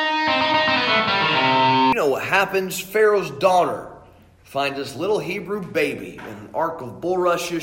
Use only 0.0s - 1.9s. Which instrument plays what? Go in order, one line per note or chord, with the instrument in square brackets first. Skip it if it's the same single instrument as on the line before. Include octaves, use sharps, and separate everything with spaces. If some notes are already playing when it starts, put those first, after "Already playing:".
Already playing: [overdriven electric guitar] D#4
C4
D#4
D#4
C4
B3
A3
G3
D#3
C3